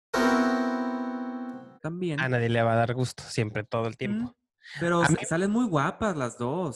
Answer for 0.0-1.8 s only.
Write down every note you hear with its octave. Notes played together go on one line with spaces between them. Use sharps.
B3 C4 E4 F#4 A#4